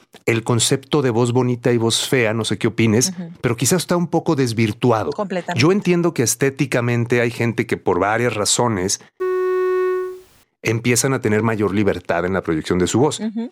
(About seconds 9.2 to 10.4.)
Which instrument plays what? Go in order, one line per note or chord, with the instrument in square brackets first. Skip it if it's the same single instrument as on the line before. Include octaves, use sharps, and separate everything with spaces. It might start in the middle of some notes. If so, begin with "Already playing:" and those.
[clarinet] F#4